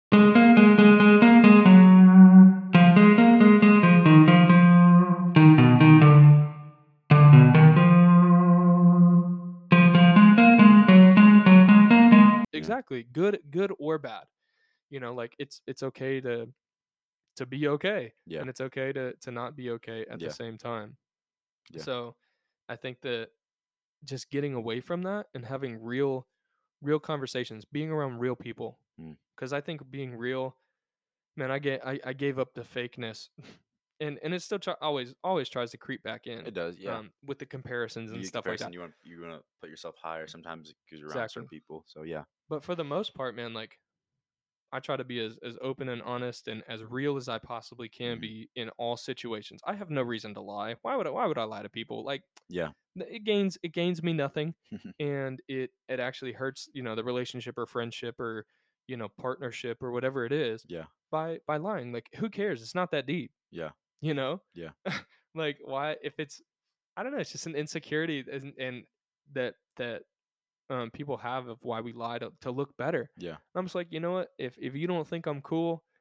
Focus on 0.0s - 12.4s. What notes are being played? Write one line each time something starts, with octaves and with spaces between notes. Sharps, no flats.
G#3
A#3
G#3
G#3
G#3
A#3
G#3
F#3
F3
G#3
A#3
G#3
G#3
F3
D#3
F3
F3
D#3
B2
D#3
D3
D3
B2
D#3
F3
F3
F3
G#3
A#3
G#3
F#3
G#3
F#3
G#3
A#3
G#3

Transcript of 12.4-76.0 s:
you know? exactly good good or bad you know like it's it's okay to to be okay Yeah. and it's okay to to not be okay at Yeah. the same time Yeah. so i think that just getting away from that and having real real conversations being around real people Mm. because i think being real man i get I, I gave up the fakeness and and it still try, always always tries to creep back in It does. Yeah. um, with the comparisons and you stuff like that You want you want to put yourself higher sometimes because you're around certain people. So yeah. but for the most part man like i try to be as, as open and honest and as real as i possibly can Mhm. be in all situations i have no reason to lie why would i why would i lie to people like Yeah. it gains it gains me nothing and it it actually hurts you know the relationship or friendship or you know partnership or whatever it is Yeah. by by lying like who cares it's not that deep Yeah. You know Yeah. like why if it's i don't know it's just an insecurity and, and that that um, people have of why we lie to, to look better Yeah. i'm just like you know what if if you don't think i'm cool